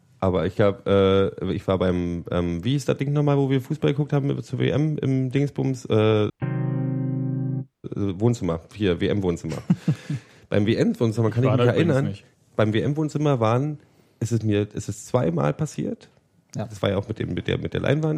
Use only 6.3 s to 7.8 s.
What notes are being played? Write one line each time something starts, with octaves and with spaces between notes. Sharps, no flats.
C3 D#3 F#3 C4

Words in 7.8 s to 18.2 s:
Wohnzimmer, hier, WM-Wohnzimmer. beim WM-Wohnzimmer kann ich war mich erinnern, nicht. beim WM-Wohnzimmer waren, ist es mir, ist es zweimal passiert, Ja. das war ja auch mit dem, mit der, mit der Leinwand.